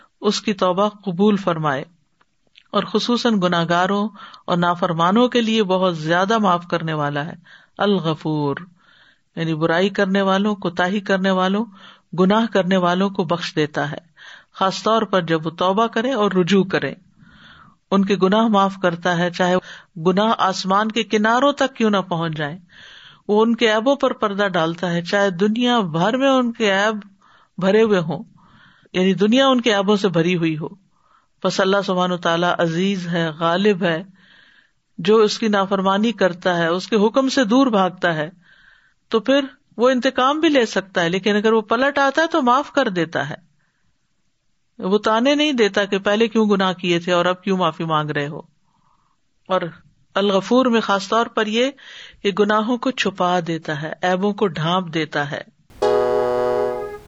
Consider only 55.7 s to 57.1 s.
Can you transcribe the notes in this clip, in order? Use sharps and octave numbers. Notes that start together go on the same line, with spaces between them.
B2 G#4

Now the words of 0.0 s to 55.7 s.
اس کی توبہ قبول فرمائے۔ اور خصوصاً گناگاروں اور نافرمانوں کے لیے بہت زیادہ معاف کرنے والا ہے۔ الغفور یعنی برائی کرنے والوں کوتا کرنے والوں، گناہ کرنے والوں کو بخش دیتا ہے۔ خاص طور پر جب وہ توبہ کرے اور رجوع کرے۔ ان کے گناہ معاف کرتا ہے، چاہے گناہ آسمان کے کناروں تک کیوں نہ پہنچ جائے۔ وہ ان کے ایبوں پر پردہ ڈالتا ہے، چاہے دنیا بھر میں ان کے ایب بھرے ہوئے ہوں یعنی دنیا ان کے ایبوں سے بھری ہوئی ہو۔ بس اللہ سبحان و تعالیٰ عزیز ہے، غالب ہے، جو اس کی نافرمانی کرتا ہے، اس کے حکم سے دور بھاگتا ہے۔ تو پھر وہ انتقام بھی لے سکتا ہے، لیکن اگر وہ پلٹ آتا ہے تو معاف کر دیتا ہے۔ وہ تانے نہیں دیتا کہ پہلے کیوں گنا کیے تھے اور اب کیوں معافی مانگ رہے ہو۔ اور الغفور میں خاص طور پر یہ کہ گناہوں کو چھپا دیتا ہے ایبوں کو ڈھانپ دیتا ہے۔